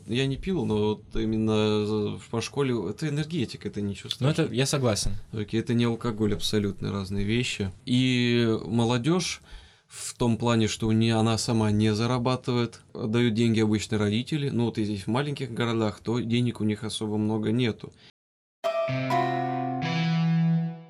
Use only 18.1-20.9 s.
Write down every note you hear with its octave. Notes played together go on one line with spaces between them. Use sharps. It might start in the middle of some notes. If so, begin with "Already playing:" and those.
D#5 E5 D6
C3
F4 F#4 B5
E3 B4